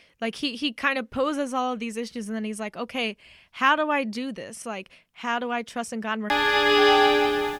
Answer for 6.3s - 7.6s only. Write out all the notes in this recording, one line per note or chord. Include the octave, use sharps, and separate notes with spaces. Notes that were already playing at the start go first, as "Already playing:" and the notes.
Already playing: D4 G#4
G5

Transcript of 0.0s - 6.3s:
like he he kind of poses all of these issues and then he's like okay how do I do this? Like how do I trust in God more?